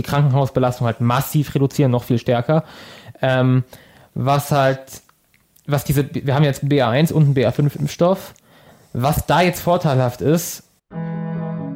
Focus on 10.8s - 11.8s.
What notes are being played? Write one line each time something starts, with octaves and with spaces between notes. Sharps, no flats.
E3 G#3
G#3
G#3
C#3